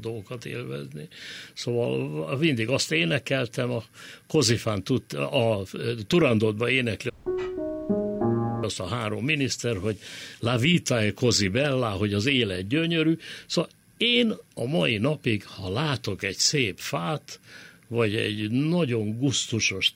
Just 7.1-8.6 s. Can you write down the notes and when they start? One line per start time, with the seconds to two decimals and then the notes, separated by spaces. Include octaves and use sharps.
7.26 F#4
7.57 D#4
7.89 G#3
8.21 A#2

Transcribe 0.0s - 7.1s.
dolgokat élvezni. Szóval mindig azt énekeltem, a Kozifán tud, a Turandotban énekli